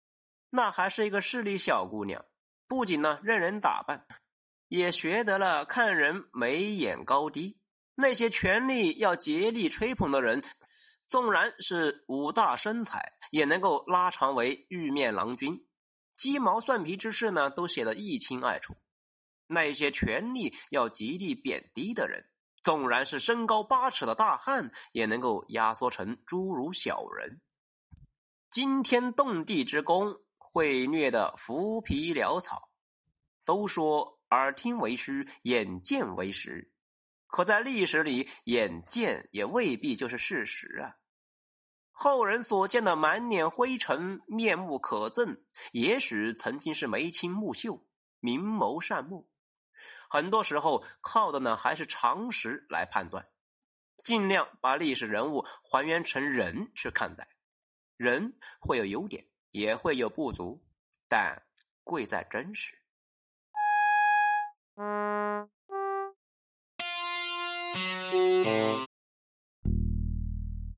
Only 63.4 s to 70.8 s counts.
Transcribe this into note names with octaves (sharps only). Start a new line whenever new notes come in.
G#5
G#3
G4
F4
F#3
F#4
A2 C3
D#1